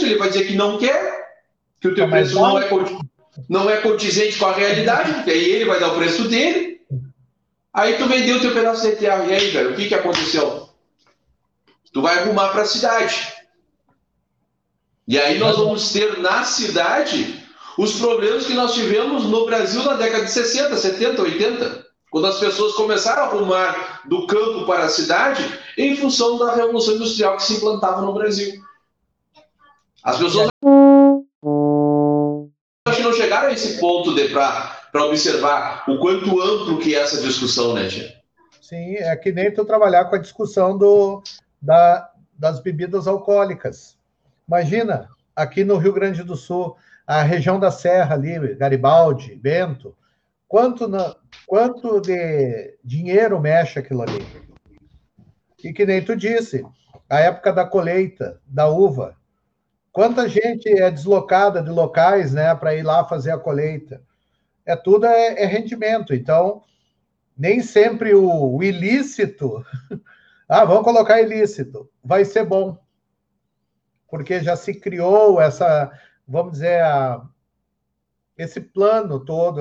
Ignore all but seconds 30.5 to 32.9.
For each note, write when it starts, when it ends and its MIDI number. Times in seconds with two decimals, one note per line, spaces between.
30.64 31.15 61
31.45 32.43 50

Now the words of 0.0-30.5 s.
ele vai dizer que não quer, que o teu tá preço não é, não é condizente com a realidade, porque aí ele vai dar o preço dele. Aí tu vendeu o teu pedaço de terra, e aí, velho, o que, que aconteceu? Tu vai arrumar para a cidade. E aí nós vamos ter na cidade os problemas que nós tivemos no Brasil na década de 60, 70, 80, quando as pessoas começaram a arrumar do campo para a cidade em função da revolução industrial que se implantava no Brasil. As pessoas